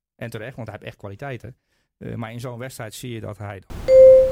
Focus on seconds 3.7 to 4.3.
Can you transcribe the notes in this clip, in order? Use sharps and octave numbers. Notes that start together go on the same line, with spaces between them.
C5